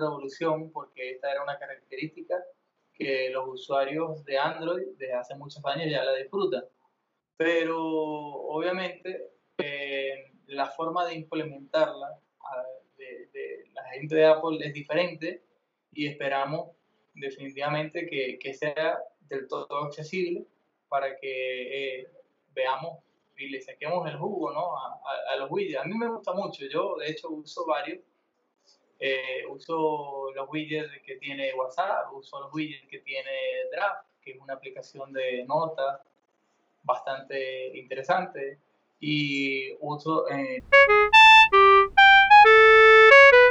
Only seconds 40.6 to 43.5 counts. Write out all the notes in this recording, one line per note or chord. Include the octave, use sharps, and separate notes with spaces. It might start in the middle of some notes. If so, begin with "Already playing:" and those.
C#5
G#4
A5
G4
G5
G#5
A4
C#5
B4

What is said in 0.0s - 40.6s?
revolución porque esta era una característica que los usuarios de Android desde hace muchos años ya la disfrutan. Pero obviamente eh, la forma de implementarla de, de, la gente de Apple es diferente y esperamos definitivamente que, que sea del todo accesible para que eh, veamos y le saquemos el jugo ¿no? a, a, los widgets. A mí me gusta mucho, yo de hecho uso varios. Eh, uso los widgets que tiene WhatsApp, uso los widgets que tiene Draft, que es una aplicación de notas bastante interesante. Y uso eh,